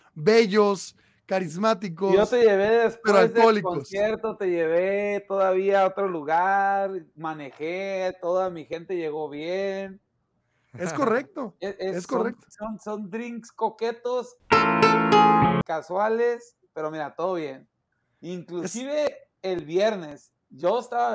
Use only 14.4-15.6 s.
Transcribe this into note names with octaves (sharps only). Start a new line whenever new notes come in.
E3 A3 C#4 F4 A4 A#4
A4
G#4
C#3 F3 A3 C#4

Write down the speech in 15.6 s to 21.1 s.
casuales, pero mira, todo bien. Inclusive el viernes, yo estaba